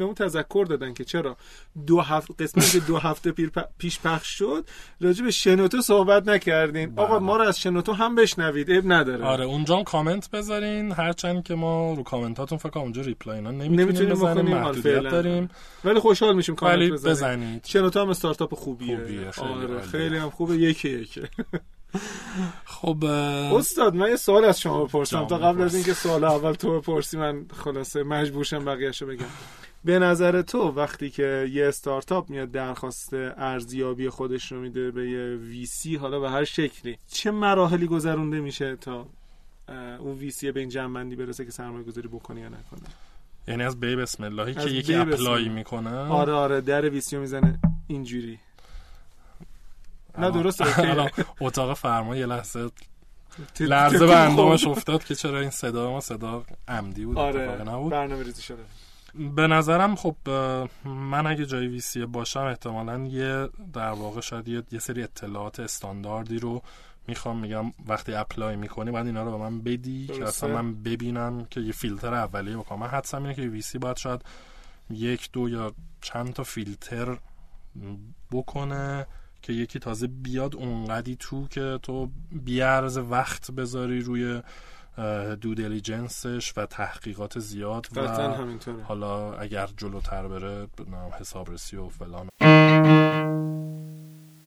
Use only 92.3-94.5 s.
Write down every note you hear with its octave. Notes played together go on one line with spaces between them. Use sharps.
D#3
D#3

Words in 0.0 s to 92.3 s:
اون تذکر دادن که چرا دو هفته قسمتی که دو هفته پیش پخش شد. راجع به شنوتو صحبت نکردین. بله. آقا ما رو از شنوتو هم بشنوید عیب نداره. آره اونجا هم کامنت بذارین. هرچند که ما رو کامنتاتون فکر کنم اونجا ریپلای اینا نمی‌تونیم بزنیم محدودیت. داریم. ولی خوشحال میشیم کامنت بزنید بزنید. شنوتو هم استارتاپ خوبیه, خوبیه، خیلی آره. خیلی هم خوبه. یکی یکی. خب استاد من یه سوال از شما بپرسم. تا قبل. از اینکه سوال اول تو بپرسی من خلاصه مجبور شم بقیه‌شو بگم. به نظر تو وقتی که یه استارتاپ میاد درخواست ارزیابی خودش رو میده به یه ویسی حالا به هر شکلی چه مراحلی گذرونده میشه تا اون ویسی به این جنبندی برسه که سرمایه گذاری بکنه یا نکنه یعنی از بای بسم اللهی که یکی apply. می‌کنه؟ آره آره در VC رو می‌زنه اینجوری. نه الان اتاق فرمان یه لحظه لرزه به اندامش افتاد که چرا این صدا ما صدا عمدی بود آره نبود. برنامه ریزی شده. به نظرم خب من اگه جای VC باشم احتمالا یه در واقع شاید یه, یه سری اطلاعات استانداردی رو می‌خوام میگم وقتی apply می‌کنی باید اینا رو به من بدی که درسته. اصلا من ببینم که یه فیلتر اولیه بکنم. من حدسم اینه که VC باید شاید یک دو یا چند تا فیلتر بکنه. که یکی تازه بیاد اونقدی تو که تو بیارز وقت بذاری روی دو دیلیجنسش و تحقیقات زیاد و همینطوره. حالا اگر جلوتر بره حسابرسی و فلان